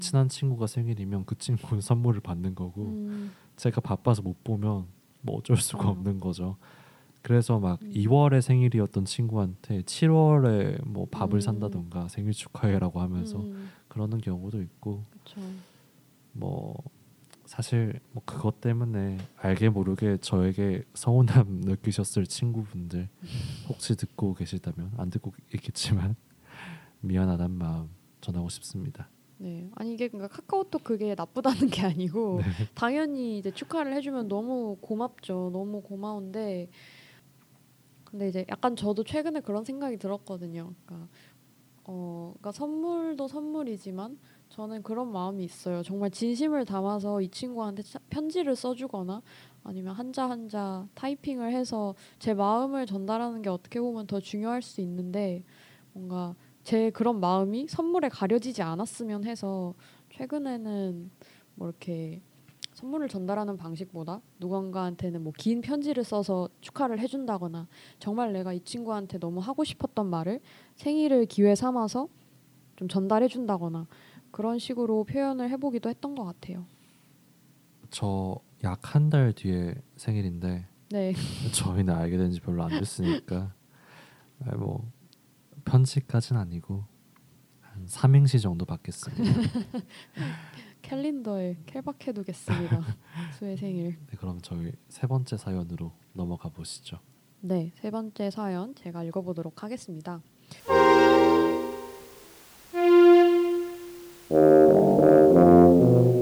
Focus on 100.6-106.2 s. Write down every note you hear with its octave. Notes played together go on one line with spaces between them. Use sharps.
E2 G4 A#4 C5
F4
D#2
G1
D#2
F2
B2